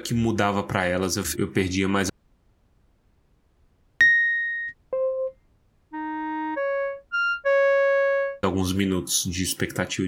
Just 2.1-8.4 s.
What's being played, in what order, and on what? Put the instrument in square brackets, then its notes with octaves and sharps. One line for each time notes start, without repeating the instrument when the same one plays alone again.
[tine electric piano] A#6
[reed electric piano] C5
[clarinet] D#4
C#5
F6
C#5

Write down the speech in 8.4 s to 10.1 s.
alguns minutos de expectativa